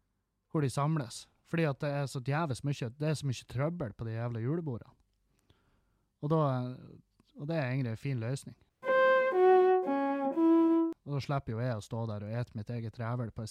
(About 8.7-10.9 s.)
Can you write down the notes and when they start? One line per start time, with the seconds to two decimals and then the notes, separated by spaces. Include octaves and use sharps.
8.85 C5
9.35 F#4
9.85 C#4
10.34 E4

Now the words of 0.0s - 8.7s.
hvor de samles. Fordi at det er så djevelsk mye det er så mye trøbbel på de jævla julebordene. Og, da, og det er egentlig en fin løsning.